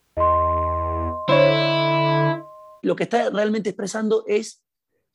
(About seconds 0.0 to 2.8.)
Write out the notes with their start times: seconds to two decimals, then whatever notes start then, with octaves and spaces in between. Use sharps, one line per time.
0.17 E2 D#5 C6
1.29 D3 E4 C5 C#5